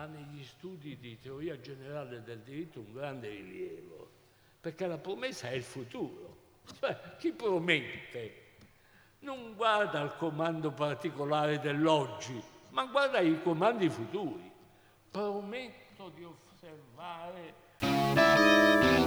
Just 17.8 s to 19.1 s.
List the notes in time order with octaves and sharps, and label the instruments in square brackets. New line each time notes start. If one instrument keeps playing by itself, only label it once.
[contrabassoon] C#2 [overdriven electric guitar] C#3
[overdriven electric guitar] D2 E5 [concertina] E4 D5
[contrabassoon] G#2 [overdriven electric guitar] D#5
[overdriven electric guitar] E2 E3 [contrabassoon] C3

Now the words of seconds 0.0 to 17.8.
negli studi di teoria generale del diritto un grande rilievo, perché la promessa è il futuro. Cioè, chi promette non guarda al comando particolare dell'oggi, ma guarda i comandi futuri. Prometto di osservare